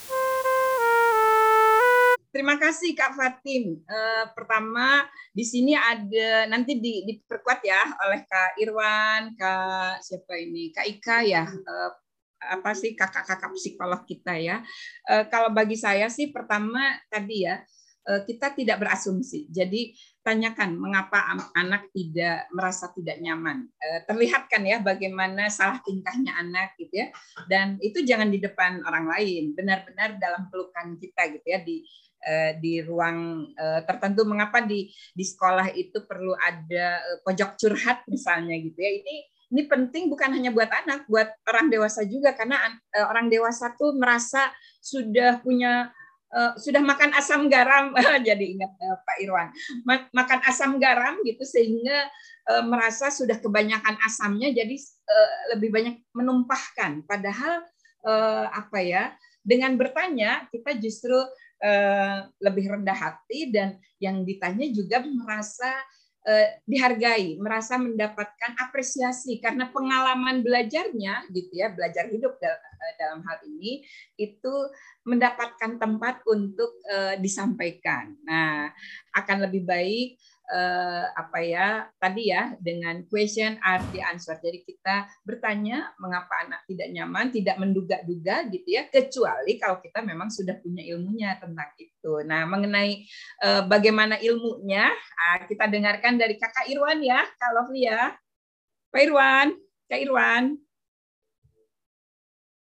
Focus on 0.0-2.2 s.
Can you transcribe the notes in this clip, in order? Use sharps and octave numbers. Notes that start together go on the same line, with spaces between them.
C5
C5
A#4
A4
B4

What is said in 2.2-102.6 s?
terima kasih Kak Fatim. Uh, pertama di sini ada nanti di, diperkuat ya oleh Kak Irwan, Kak siapa ini, Kak Ika ya. Uh, apa sih kakak-kakak psikolog kita ya. E, kalau bagi saya sih pertama tadi ya kita tidak berasumsi. Jadi tanyakan mengapa anak tidak merasa tidak nyaman. E, terlihatkan ya bagaimana salah tingkahnya anak gitu ya. Dan itu jangan di depan orang lain, benar-benar dalam pelukan kita gitu ya di di ruang tertentu mengapa di di sekolah itu perlu ada pojok curhat misalnya gitu ya ini ini penting bukan hanya buat anak, buat orang dewasa juga karena orang dewasa tuh merasa sudah punya uh, sudah makan asam garam. Jadi ingat uh, Pak Irwan. Makan asam garam gitu sehingga uh, merasa sudah kebanyakan asamnya jadi uh, lebih banyak menumpahkan. Padahal uh, apa ya dengan bertanya kita justru uh, lebih rendah hati dan yang ditanya juga merasa Eh, dihargai, merasa mendapatkan apresiasi karena pengalaman belajarnya gitu ya, belajar hidup eh, dalam hal ini itu mendapatkan tempat untuk uh, disampaikan. Nah, akan lebih baik uh, apa ya tadi ya dengan question are the answer. Jadi kita bertanya mengapa anak tidak nyaman, tidak menduga-duga gitu ya, kecuali kalau kita memang sudah punya ilmunya tentang itu. Nah, mengenai uh, bagaimana ilmunya, uh, kita dengarkan dari Kakak Irwan ya, Lovely ya. Pak Irwan, Kak Irwan.